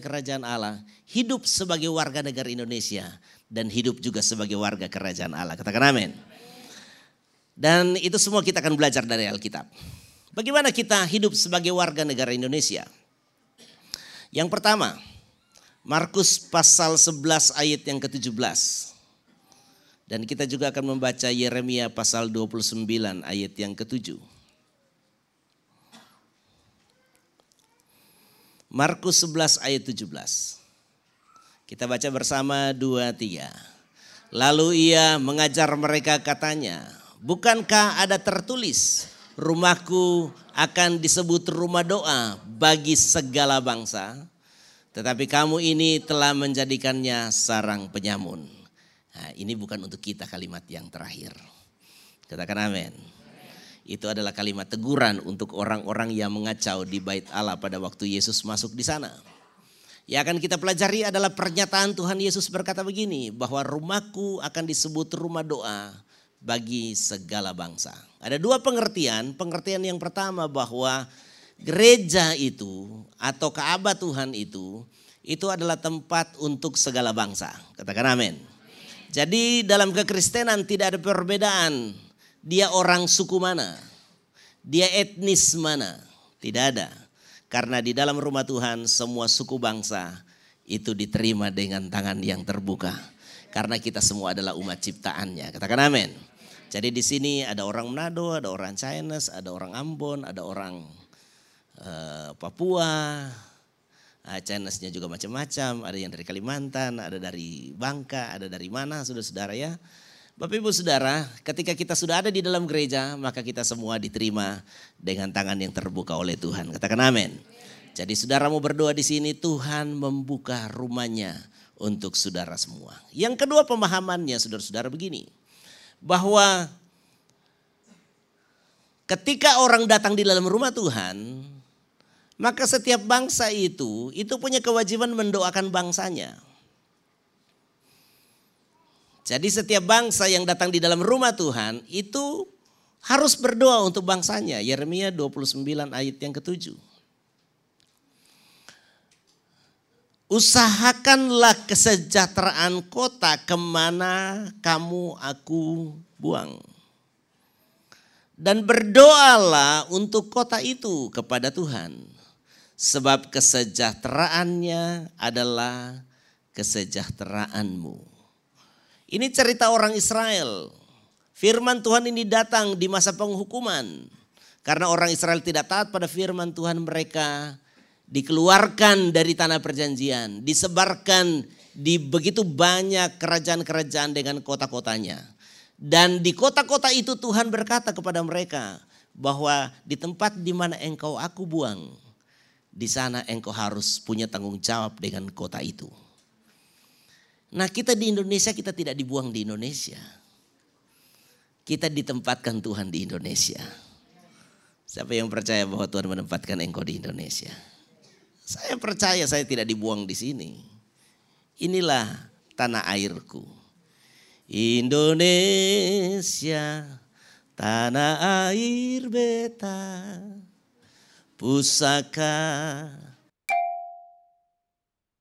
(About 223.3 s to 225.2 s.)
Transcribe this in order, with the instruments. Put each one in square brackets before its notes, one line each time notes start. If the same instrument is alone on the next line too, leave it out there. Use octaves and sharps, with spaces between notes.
[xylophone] F5 G5 D7